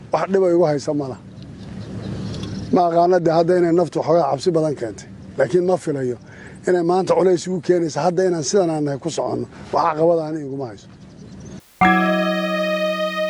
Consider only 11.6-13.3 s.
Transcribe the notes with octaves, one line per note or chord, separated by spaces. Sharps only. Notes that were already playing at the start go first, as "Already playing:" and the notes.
F#3 E4 D#5 F#5 D6 E6 G#6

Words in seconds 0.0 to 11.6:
Wax dhiba igu haysa mala ma aqaana de hadda inay naftu waxoogaa cabsi badan keentay. Laakiin ma filayo inay maanta colays igu keenaysa hadda inaan sidan aan ku soconno. Wax caqabadaani iguma hayso.